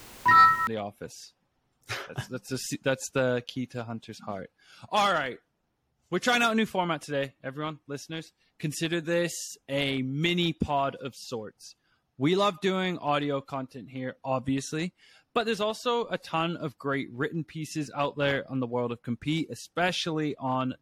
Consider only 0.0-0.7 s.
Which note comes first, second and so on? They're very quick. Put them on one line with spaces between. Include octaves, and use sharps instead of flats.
B5 A#6 E6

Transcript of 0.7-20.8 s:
the office. That's that's the that's the key to Hunter's heart. All right, we're trying out a new format today, everyone, listeners. Consider this a mini pod of sorts. We love doing audio content here, obviously, but there's also a ton of great written pieces out there on the world of compete, especially on